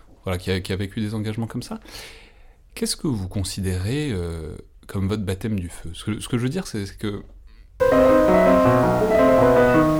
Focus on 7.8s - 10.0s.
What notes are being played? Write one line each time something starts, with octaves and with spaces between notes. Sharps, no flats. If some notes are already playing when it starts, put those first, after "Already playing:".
Already playing: B4 C5
C4 D#5
C5
D#4 D#5
F#3
E5
C4 D#5
B2
B1
A3
E5
C4 D#5
C5
B2 B4
B3 D#5
D#3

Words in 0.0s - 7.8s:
voilà, qui a, vécu des engagements comme ça, qu'est-ce que vous considérez comme votre baptême du feu? Ce que, ce que je veux dire, c'est que